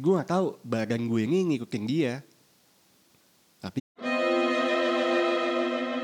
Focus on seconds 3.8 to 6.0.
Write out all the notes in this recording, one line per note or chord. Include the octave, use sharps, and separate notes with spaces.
B3 C4 F4 C5 D#5 E5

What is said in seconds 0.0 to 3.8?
gue nggak tahu badan gue ini ngikutin dia. Tapi